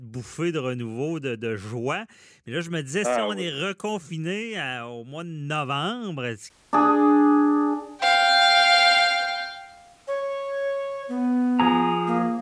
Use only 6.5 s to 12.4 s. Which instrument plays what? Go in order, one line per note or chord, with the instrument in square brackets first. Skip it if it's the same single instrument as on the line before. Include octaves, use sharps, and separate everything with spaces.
[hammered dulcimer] D4 G#4
[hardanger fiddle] F5 G5
[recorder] C#5
B3
[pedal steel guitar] F3 G#4 A#5
[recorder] A#3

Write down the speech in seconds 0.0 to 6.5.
bouffée de renouveau, de, joie. Mais là, je me disais, si ah on est reconfiné au mois de novembre, ce